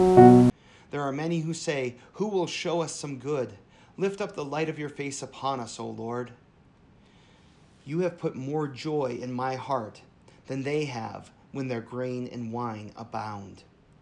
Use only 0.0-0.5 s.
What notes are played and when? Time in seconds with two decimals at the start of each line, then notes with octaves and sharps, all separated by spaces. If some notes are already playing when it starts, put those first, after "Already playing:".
Already playing: F#3
0.17 B2 F#4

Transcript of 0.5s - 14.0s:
There are many who say, Who will show us some good? Lift up the light of your face upon us, O Lord. You have put more joy in my heart than they have when their grain and wine abound.